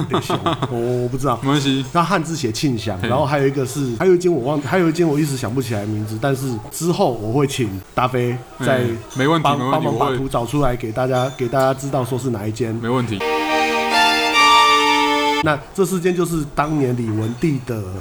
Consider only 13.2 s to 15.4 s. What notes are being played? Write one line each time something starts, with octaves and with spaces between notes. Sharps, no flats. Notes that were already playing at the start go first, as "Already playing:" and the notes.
Already playing: A#3 D#4 G4
D#5 G5
F5 A5
D4 A4 A#5 D6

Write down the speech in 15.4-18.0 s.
那这四间就是当年李文帝的